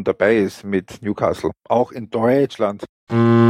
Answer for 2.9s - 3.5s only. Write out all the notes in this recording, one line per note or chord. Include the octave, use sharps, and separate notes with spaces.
A#2